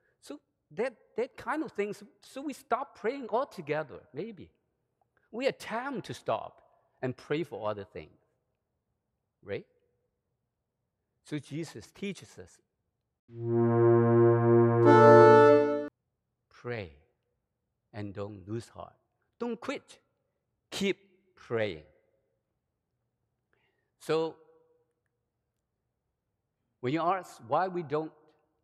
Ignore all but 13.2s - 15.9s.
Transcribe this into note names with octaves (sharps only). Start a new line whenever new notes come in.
A#2
D4 A4